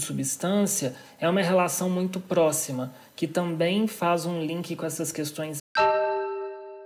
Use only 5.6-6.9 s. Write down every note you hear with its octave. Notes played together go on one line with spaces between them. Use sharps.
G4 D#5 A5 E6 G6